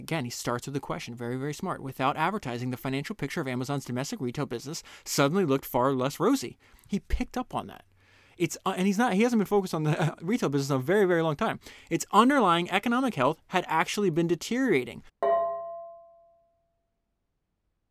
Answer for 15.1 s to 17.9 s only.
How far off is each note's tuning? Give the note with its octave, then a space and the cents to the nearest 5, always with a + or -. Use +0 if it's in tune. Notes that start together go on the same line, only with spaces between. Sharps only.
E5 +45 C6 +0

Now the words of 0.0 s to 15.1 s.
Again, he starts with the question, very, very smart. Without advertising, the financial picture of Amazon's domestic retail business suddenly looked far less rosy. He picked up on that. It's uh, and he's not he hasn't been focused on the retail business in a very very long time. Its underlying economic health had actually been deteriorating.